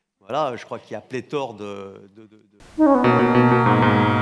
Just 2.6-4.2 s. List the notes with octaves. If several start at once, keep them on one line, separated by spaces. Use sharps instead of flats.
D#4
C#4
B3
B2 A#3
B2
B2
B2
G#2
G#2